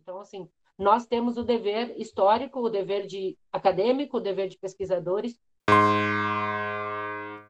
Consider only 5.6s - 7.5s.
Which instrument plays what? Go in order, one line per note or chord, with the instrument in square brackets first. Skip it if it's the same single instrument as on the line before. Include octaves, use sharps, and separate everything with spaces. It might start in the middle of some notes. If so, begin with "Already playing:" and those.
[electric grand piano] G#2 C6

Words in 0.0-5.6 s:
Então, assim, nós temos o dever histórico, o dever de acadêmico, o dever de pesquisadores